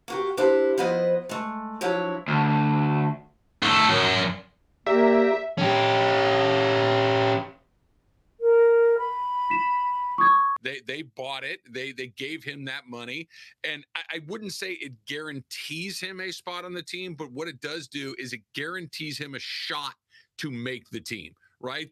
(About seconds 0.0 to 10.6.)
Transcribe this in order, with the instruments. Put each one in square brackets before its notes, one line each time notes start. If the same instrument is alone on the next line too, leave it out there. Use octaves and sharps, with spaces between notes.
[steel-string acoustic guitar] A#3 F#4 G4
D4 E4 G4 B4 C5
F3 B3 E4 B4 C5 D#5
G#3 A3
F3 F#3 D4 E4 C#5
[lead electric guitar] D2
[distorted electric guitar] B1 A3
F#2
[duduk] A#3 [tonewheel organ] G4 D5 A#5 [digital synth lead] E5
[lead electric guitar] C#4 G4
[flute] A#4
B5
[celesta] B6 E7
C#6 D#6 G#6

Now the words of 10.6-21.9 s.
They they bought it. They they gave him that money, and I, I wouldn't say it guarantees him a spot on the team, but what it does do is it guarantees him a shot to make the team right?